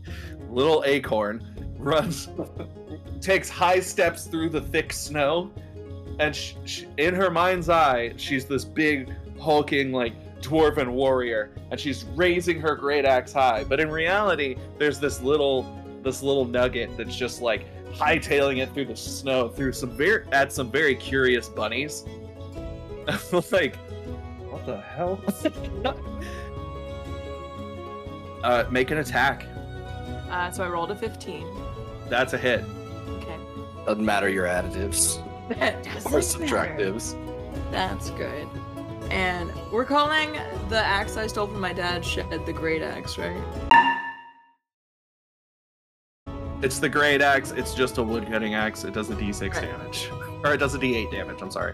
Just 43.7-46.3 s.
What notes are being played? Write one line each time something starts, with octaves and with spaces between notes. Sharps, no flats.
A#5 A6